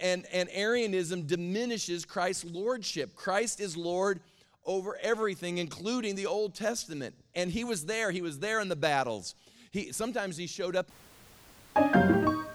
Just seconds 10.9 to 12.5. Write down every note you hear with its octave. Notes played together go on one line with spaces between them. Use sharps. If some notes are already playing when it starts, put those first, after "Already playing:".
C#4 D4 D#5 G#5
F#1 F#3 G3 F5 G6
A2 G4
D#4 C#6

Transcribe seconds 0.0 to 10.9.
and, and Arianism diminishes Christ's lordship. Christ is Lord over everything, including the Old Testament. And he was there, he was there in the battles. He, sometimes he showed up